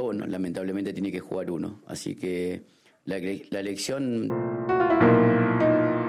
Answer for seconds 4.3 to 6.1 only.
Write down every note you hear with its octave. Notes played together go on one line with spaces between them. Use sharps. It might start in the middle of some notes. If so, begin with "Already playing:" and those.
Already playing: C2 A#2 F3 A3 C5
F#4
F4
E4
B1 A#2 F3 A#3
D#4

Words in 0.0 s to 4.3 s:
bueno, lamentablemente tiene que jugar uno. Así que la, la elección